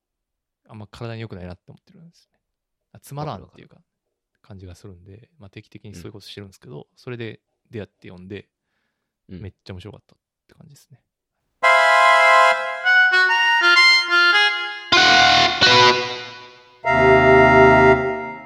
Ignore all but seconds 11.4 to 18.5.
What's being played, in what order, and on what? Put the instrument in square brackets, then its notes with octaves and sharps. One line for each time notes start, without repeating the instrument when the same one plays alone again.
[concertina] C5 E5 F5 G#5 B5 C6
[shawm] F#5
F#4
A#5
F4
C6
F4
G#4
[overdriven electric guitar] F4 F#5
F#4 B4
[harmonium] D#2 C3 E5 F5 A#5